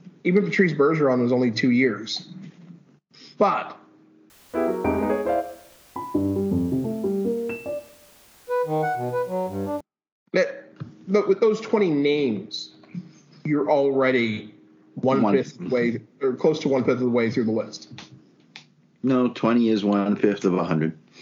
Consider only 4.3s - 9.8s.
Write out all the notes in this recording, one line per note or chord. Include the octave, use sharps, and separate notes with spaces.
B3 E4 G4 G#4
F#3 A#4
F2 G#3 A3 D#4 G4 D7
G#3 B3 D#4
G#4 C#5
E4 C5 D5 F5
B5
G2
G3
F2
C3
A3
G3
A#3
E7
D5
B4
D#3
F#5
B2
B4
F#3
G2
D4